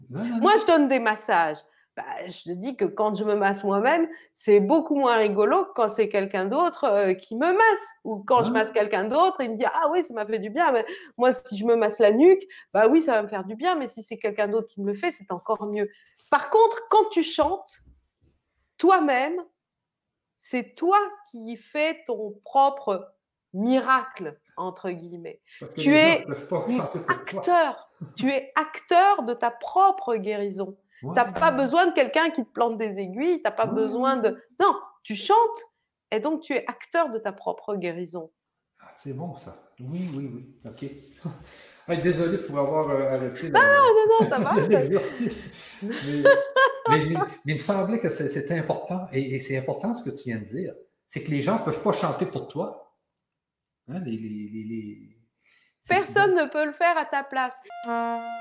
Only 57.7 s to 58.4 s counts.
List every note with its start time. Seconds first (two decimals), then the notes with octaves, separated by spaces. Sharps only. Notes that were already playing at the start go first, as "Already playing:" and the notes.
Already playing: F5
57.86 A#3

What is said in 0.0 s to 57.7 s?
Moi, je donne des massages. Bah, je te dis que quand je me masse moi-même, c'est beaucoup moins rigolo que quand c'est quelqu'un d'autre euh, qui me masse. Ou quand je masse quelqu'un d'autre, il me dit Ah oui, ça m'a fait du bien. Mais moi, si je me masse la nuque, bah oui, ça va me faire du bien. Mais si c'est quelqu'un d'autre qui me le fait, c'est encore mieux. Par contre, quand tu chantes, toi-même, c'est toi qui fais ton propre miracle, entre guillemets. Tu es acteur. tu es acteur de ta propre guérison. Tu n'as pas besoin de quelqu'un qui te plante des aiguilles, tu n'as pas besoin de... Non, tu chantes et donc tu es acteur de ta propre guérison. Ah, c'est bon ça. Oui, oui, oui. OK. désolé pour avoir euh, arrêté non, non, non, ça va. l'exercice. mais, il me semblait que c'était important, et, c'est important ce que tu viens de dire, c'est que les gens ne peuvent pas chanter pour toi. Hein, Personne ne peut le faire à ta place.